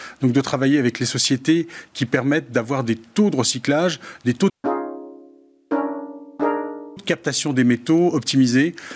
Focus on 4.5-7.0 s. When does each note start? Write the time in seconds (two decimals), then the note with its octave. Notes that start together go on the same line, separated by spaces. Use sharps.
4.64 C#4 D#4 F4 G#4
5.71 C#4 D4 E4 A#4
6.40 D4 D#4 G#4 A#4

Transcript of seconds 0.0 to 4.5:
Donc de travailler avec les sociétés qui permettent d'avoir des taux de recyclage, des taux